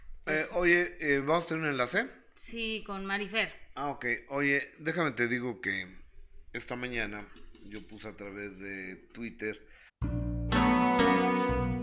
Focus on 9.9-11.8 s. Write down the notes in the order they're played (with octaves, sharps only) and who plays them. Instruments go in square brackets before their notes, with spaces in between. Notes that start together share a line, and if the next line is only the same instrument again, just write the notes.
[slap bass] A#1 D4
[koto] F#3 A3 [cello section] B3
[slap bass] F#3 C#4 [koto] A#3
[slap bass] B1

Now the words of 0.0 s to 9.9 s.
Eh, pues, oye, eh, ¿vamos a tener un enlace? sí, con Marifer. Ah, ok. Oye, déjame te digo que esta mañana yo puse a través de Twitter